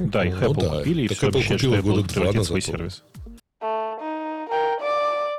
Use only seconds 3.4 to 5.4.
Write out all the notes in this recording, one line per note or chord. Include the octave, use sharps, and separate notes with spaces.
A3
D#4
A#4 G5
D5 D6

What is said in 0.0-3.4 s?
Да, их ну, Apple да. купили, и так все Apple обещают, что Apple превратит свой сервис.